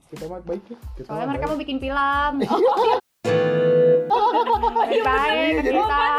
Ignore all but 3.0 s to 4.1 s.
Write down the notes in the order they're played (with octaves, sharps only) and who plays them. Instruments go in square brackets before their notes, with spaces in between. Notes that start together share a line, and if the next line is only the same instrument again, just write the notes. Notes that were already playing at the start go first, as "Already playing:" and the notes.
[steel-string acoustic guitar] D#3 E3 G#3 A3 B3 F4